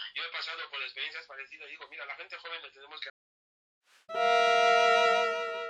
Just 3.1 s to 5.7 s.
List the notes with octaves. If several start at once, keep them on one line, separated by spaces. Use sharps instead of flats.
A#4 E5 F5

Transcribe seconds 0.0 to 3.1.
Yo he pasado por experiencias parecidas y digo, mira, la gente joven le tenemos que